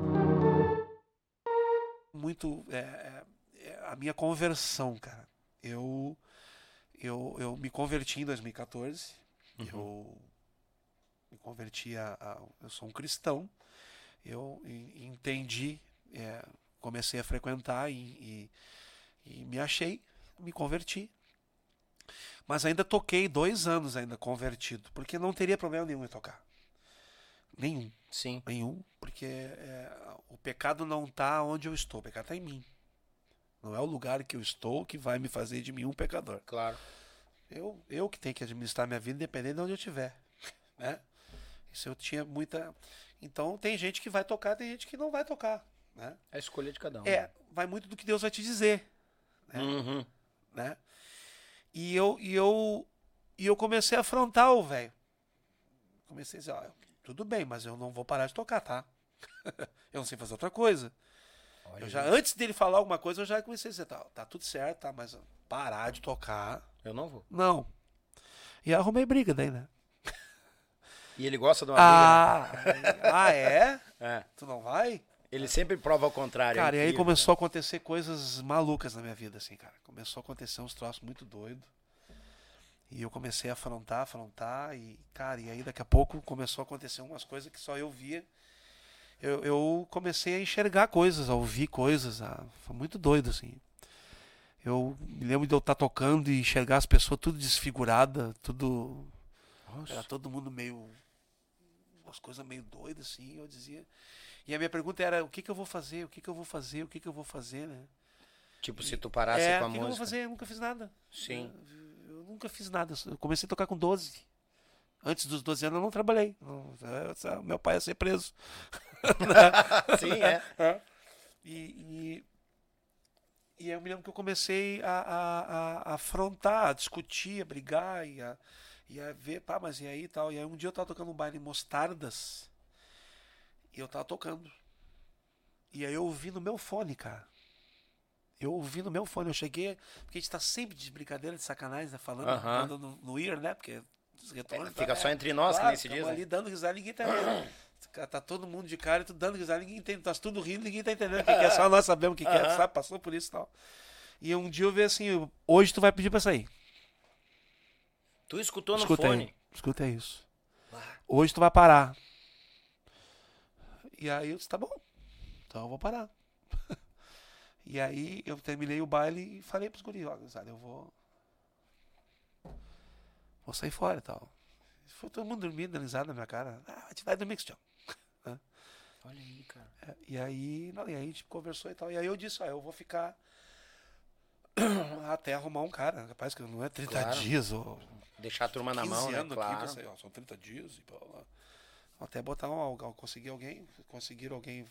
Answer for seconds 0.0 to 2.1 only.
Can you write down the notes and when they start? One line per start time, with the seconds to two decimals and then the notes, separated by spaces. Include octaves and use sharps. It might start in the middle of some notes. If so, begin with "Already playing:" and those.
Already playing: F#2 D#3
0.15 G4
0.41 A4
1.46 A#4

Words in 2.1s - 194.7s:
muito é, é a minha conversão, cara. Eu eu, eu me converti em 2014. Eu me converti a, a- eu sou um cristão. Eu en- entendi, é, comecei a frequentar e, e, e me achei, me converti. Mas ainda toquei dois anos ainda convertido, porque não teria problema nenhum em tocar. Nenhum. Sim. Nenhum, porque é, o pecado não está onde eu estou, o pecado está em mim. Não é o lugar que eu estou que vai me fazer de mim um pecador. Claro. Eu, eu que tenho que administrar minha vida independente de onde eu estiver. Né? Isso eu tinha muita. Então tem gente que vai tocar, tem gente que não vai tocar. Né? É a escolha de cada um. É, vai muito do que Deus vai te dizer. Uhum. Né? E eu, e eu, e eu comecei a afrontar o velho. Comecei a dizer, ó, tudo bem, mas eu não vou parar de tocar, tá? eu não sei fazer outra coisa. Olha Eu já, aí. antes dele falar alguma coisa, eu já comecei a dizer, tá, tá tudo certo, tá, mas parar de tocar, Eu não vou. não. E arrumei briga daí, né? E ele gosta de uma briga, Ah, ah é? né? É. Tu não vai? Ele sempre prova ao contrário. é Cara, e aí começou a acontecer coisas malucas na minha vida, assim, cara. Começou a acontecer uns troços muito doidos. E eu comecei a afrontar, afrontar, e, cara, e aí daqui a pouco começou a acontecer umas coisas que só eu via. Eu, eu comecei a enxergar coisas, a ouvir coisas, a... foi muito doido, assim. Eu me lembro de eu estar tocando e enxergar as pessoas tudo desfigurada, tudo. Nossa. Era todo mundo meio. umas coisas meio doidas, assim. Eu dizia. E a minha pergunta era: o que, que eu vou fazer? O que, que eu vou fazer? O que, que eu vou fazer, né? Tipo, se tu parasse é, com a o que, eu vou música. fazer? Eu nunca fiz nada. Sim. Eu, eu nunca fiz nada. Eu comecei a tocar com 12. Antes dos 12 anos eu não trabalhei. Eu- meu pai ia ser preso. Sim, é. E, e, e eu me lembro que eu comecei a, a, a- a afrontar, a discutir, a brigar e a, e a ver, pá, mas e aí tal. E aí um dia eu tava tocando um baile em Mostardas e eu tava tocando. E aí eu ouvi no meu fone, cara. Eu ouvi no meu fone, eu cheguei, porque a gente tá sempre de brincadeira, de sacanagem, né? Falando, Aham. falando no, no ear, né? Porque os retornos. fica tá- só entre nós, que claro, nem se diz, né? ali dando risada, ninguém tá vendo. Tá todo mundo de cara, tu dando risada, ninguém entende, tá tudo rindo, ninguém tá entendendo o que, que é, só nós sabemos o que, que é, sabe? Passou por isso e tal. E um dia eu vi assim, hoje tu vai pedir pra sair. Tu escutou no Escuta fone. aí, escuta isso. Hoje tu vai parar. E aí eu disse, tá bom, então eu vou parar. e aí eu terminei o baile e falei pros guris, ó, eu vou... Vou sair fora e tal. Foi todo mundo dormindo, dando risada na minha cara. Ah, vai dormir, Cristiano. Olha aí, cara. É, E aí, não, e aí a gente conversou e tal. E aí eu disse, ó, eu vou ficar. Até arrumar um cara, rapaz, que não é 30 Claro. dias ou Deixar a turma na 15 mão, né? Claro. aqui, sair, ó, são 30 dias e blá. Até botar um, conseguir alguém, conseguir alguém,